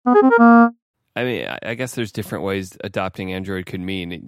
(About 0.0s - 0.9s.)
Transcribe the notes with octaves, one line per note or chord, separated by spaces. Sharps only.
B3
G#4
C4
A#4
A#3